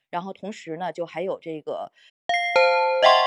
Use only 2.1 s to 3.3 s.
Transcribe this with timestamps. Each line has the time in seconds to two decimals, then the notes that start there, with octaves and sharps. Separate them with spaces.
2.29 F5 C7
2.56 C5 A5
3.03 D#5 E5 F#5 G5 C6 C#6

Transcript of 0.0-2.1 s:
然后同时呢，就还有这个，